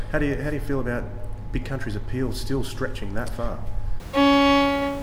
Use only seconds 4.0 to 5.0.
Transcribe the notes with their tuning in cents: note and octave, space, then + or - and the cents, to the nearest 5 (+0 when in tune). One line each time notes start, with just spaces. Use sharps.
C#4 +15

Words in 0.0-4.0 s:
How do you how do you feel about big country's appeal still stretching that far?